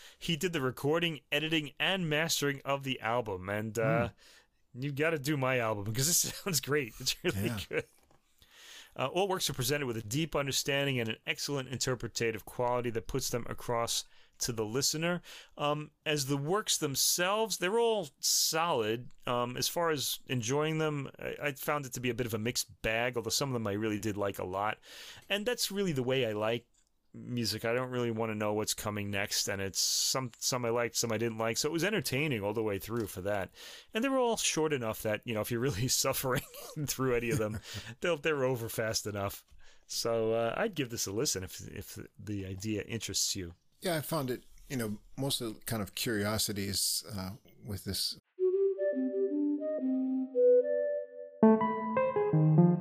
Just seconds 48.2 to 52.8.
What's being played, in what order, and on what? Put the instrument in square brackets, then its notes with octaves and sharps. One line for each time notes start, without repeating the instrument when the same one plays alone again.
[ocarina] F#4
G4
D5
C4
G4
D4
D#5
C4
B4
D5
[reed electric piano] A3
B5
C5
G#4
D#3
F3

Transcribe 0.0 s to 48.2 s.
He did the recording, editing, and mastering of the album. And uh, mm. you've got to do my album because it sounds great. It's really yeah. good. Uh, all works are presented with a deep understanding and an excellent interpretative quality that puts them across to the listener. Um, as the works themselves, they're all solid. Um, as far as enjoying them, I, I, found it to be a bit of a mixed bag, although some of them I really did like a lot. And that's really the way I like music. I don't really want to know what's coming next, and it's some some I liked, some I didn't like. So it was entertaining all the way through for that. And they were all short enough that you know if you're really suffering through any of them, they'll they're over fast enough. So uh, I'd give this a listen if if the idea interests you. Yeah, I found it. You know, most of the kind of curiosities uh, with this.